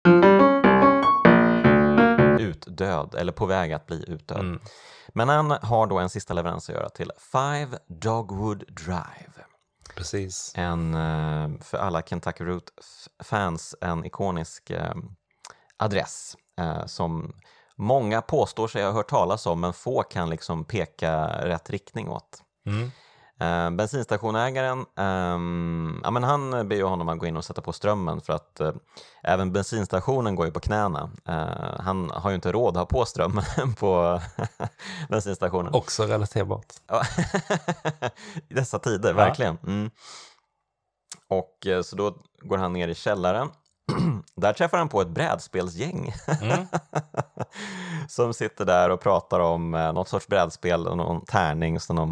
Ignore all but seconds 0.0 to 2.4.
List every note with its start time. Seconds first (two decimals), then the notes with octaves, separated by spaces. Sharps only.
0.05 F3
0.22 G3
0.39 C#4
0.64 C2
0.82 C#4
1.03 C#6
1.25 A#1
1.64 D2
1.98 A#3
2.18 D2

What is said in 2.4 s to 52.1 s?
utdöd, eller på väg att bli utdöd. Mm. Men han har då en sista leverans att göra till Five Dogwood Drive. Precis. En, eh, för alla Kentucky Route-fans, en ikonisk eh, adress eh, som många påstår sig ha hört talas om, men få kan liksom peka rätt riktning åt. Mm. Uh, bensinstationägaren, um, ja, men han ber ju honom att gå in och sätta på strömmen för att uh, även bensinstationen går ju på knäna. Uh, han har ju inte råd att ha på strömmen på bensinstationen. Också relaterbart. I dessa tider, ja. verkligen. Mm. Och så då går han ner i källaren där träffar han på ett brädspelsgäng mm. som sitter där och pratar om eh, något sorts brädspel och någon tärning som de